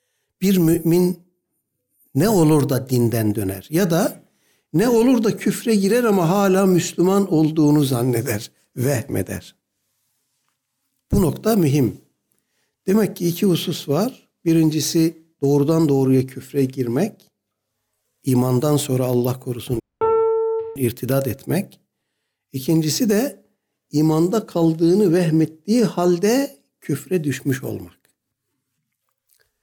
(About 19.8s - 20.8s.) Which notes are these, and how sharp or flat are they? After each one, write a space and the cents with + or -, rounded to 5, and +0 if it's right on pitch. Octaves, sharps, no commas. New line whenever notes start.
A4 +30